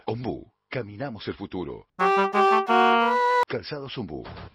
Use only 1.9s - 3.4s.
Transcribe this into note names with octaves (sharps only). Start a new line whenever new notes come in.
F#3 G4
G3
G#3 G4
A3
A#3 F#4
B4